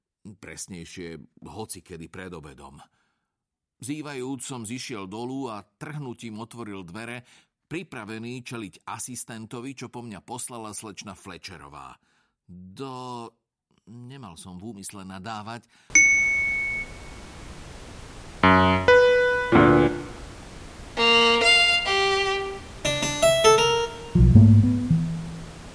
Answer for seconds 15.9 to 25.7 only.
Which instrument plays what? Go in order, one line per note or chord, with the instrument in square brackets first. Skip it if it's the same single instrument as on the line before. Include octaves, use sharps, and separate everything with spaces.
[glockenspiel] C#7
[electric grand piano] F#2
B4
[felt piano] D2 A#2
[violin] A#3
F5
G4
[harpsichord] D4
D4
E5
A4
A#4
[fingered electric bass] B1 F3
G#2 A3 A#3
B3
E3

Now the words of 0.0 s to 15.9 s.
presnejšie hoci kedy pred obedom. Zývajúc som zišiel dolu a trhnutím otvoril dvere, pripravený čeliť asistentovi, čo po mňa poslala slečna Flečerová. Do... Nemal som v úmysle nadávať,